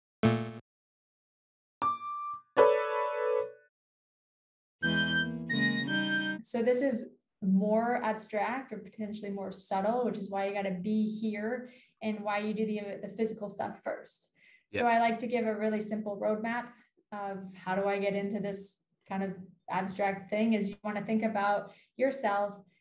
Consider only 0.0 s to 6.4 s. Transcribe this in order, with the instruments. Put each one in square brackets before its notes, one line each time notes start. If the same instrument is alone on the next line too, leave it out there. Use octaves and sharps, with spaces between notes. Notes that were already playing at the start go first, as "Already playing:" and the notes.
[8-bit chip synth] A#2 A3
[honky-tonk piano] D6
A4 B4 C#5 D5
[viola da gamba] E2 E3 G#3 [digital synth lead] G6
[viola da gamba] A#3
[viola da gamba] C#3 G#3 A#3 [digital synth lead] A#6
[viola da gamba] G3 D#4 [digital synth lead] G6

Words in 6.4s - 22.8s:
So this is more abstract or potentially more subtle, which is why you got to be here and why you do the, the physical stuff first. So I like to give a really simple roadmap of how do I get into this kind of abstract thing is you want to think about yourself,